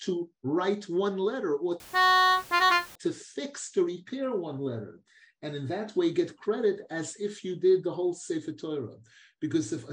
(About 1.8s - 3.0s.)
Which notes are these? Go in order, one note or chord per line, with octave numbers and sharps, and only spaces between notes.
F#4
F4
F#4
F4